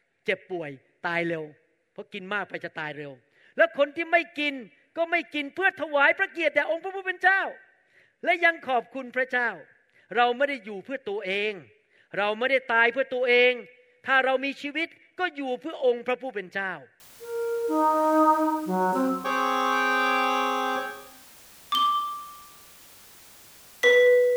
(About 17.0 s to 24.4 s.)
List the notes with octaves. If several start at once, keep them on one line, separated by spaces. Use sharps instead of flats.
A#4
D#4
F#3
C4
C4 G#4 C#5 G5 C#6 D6
D6 G7
B4 B6